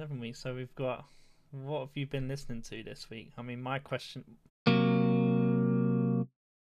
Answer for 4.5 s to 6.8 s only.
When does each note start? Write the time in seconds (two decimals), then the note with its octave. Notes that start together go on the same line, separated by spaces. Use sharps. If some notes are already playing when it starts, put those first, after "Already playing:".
4.67 C3 F#3 A#3